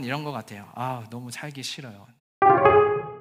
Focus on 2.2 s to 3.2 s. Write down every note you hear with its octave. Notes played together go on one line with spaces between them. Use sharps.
G4
F4
C#5
G#4